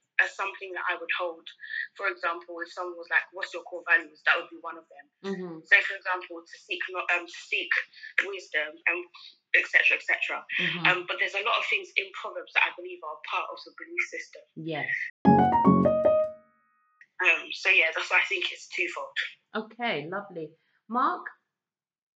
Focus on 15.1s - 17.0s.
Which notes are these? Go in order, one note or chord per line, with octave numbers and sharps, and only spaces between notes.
F#1 F#2 C#3 G#5
F#5
A#5
F#1 F#2 C#3 C#6
D#5
D#5